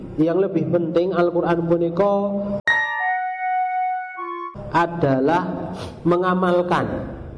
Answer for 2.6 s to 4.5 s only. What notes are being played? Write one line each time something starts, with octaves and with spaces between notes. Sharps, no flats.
D5 A5 A#5 A#6
F#5
F4 C#6